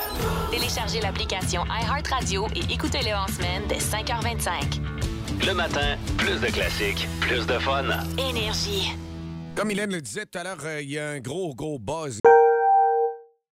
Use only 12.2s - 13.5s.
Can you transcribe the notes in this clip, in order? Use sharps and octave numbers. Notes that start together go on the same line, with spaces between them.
A#4 G5